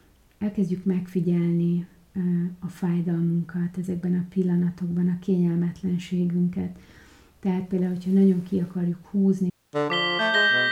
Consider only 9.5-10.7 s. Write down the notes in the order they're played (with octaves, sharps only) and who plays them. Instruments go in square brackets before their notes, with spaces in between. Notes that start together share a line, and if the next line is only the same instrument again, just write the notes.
[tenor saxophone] D3
[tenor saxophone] F3 [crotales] D6 B6 G7
[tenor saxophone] A3 [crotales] G6
[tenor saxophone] G#3 [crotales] G6 A#6 G7
[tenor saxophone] B2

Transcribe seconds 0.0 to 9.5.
elkezdjük megfigyelni a fájdalmunkat ezekben a pillanatokban, a kényelmetlenségünket. Tehát például, hogyha nagyon ki akarjuk húzni